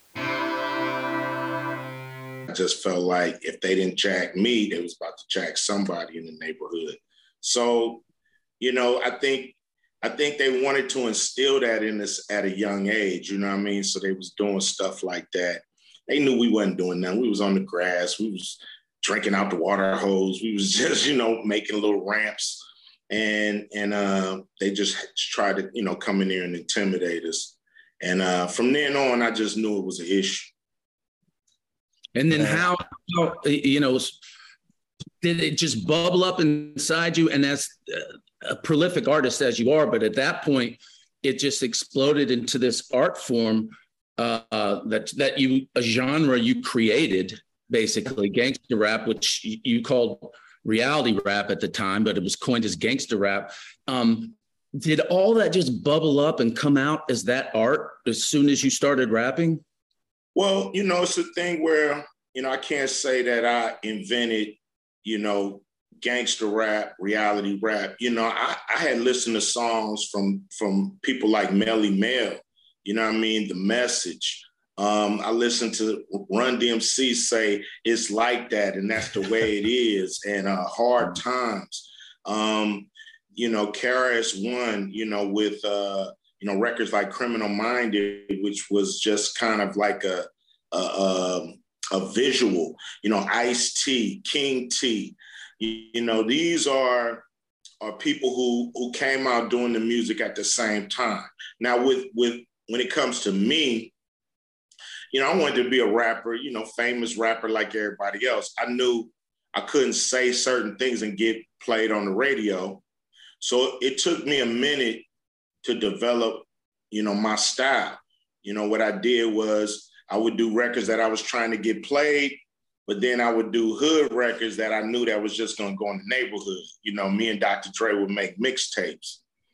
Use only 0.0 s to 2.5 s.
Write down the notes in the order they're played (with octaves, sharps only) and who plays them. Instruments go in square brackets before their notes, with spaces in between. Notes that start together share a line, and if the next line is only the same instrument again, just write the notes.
[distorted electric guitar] C3 [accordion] D4 E4 C5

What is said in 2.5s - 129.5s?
just felt like if they didn't jack me, they was about to jack somebody in the neighborhood. So, you know, I think I think they wanted to instill that in us at a young age. You know what I mean? So they was doing stuff like that. They knew we wasn't doing that. We was on the grass. We was drinking out the water hose. We was just, you know, making little ramps, and and uh, they just tried to, you know, come in there and intimidate us. And uh, from then on, I just knew it was an issue. And then how, how, you know, did it just bubble up inside you? And that's uh, a prolific artist as you are, but at that point, it just exploded into this art form uh, uh, that that you a genre you created, basically gangster rap, which you, called reality rap at the time, but it was coined as gangster rap. Um, did all that just bubble up and come out as that art as soon as you started rapping? Well, you know, it's a thing where, you know, I can't say that I invented, you know, gangster rap, reality rap. You know, I, I had listened to songs from from people like Melle Mel. You know I mean? The message. Um, I listened to Run DMC say it's like that, and that's the way it is, and uh, hard times. Um, you know, KRS One, you know, with uh, you know records like Criminal Minded, which was just kind of like a a, a, a visual. You know, Ice T, King T. You, know, these are are people who who came out doing the music at the same time. Now, with with when it comes to me, you know, I wanted to be a rapper, you know, famous rapper like everybody else. I knew I couldn't say certain things and get played on the radio. So it took me a minute to develop, you know, my style. You know, what I did was I would do records that I was trying to get played, but then I would do hood records that I knew that was just going to go in the neighborhood. You know, me and Dr. Dre would make mixtapes.